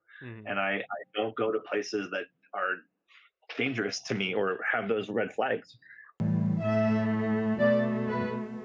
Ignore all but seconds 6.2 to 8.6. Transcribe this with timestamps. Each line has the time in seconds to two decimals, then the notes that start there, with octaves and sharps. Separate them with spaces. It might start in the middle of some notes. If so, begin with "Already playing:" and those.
Already playing: A2 E3 G3
6.61 A2 A3 E5
7.59 B2 A3 D5
8.09 B4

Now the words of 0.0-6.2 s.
mm-hmm. and I I don't go to places that are dangerous to me or have those red flags